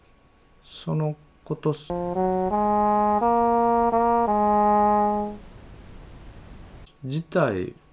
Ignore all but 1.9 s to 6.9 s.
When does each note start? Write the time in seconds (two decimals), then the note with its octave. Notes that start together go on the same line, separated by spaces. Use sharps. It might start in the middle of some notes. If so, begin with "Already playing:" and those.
Already playing: F3
2.15 F#3
2.51 G#3
3.21 A#3
3.92 A#3
4.28 G#3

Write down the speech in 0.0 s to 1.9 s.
そのこと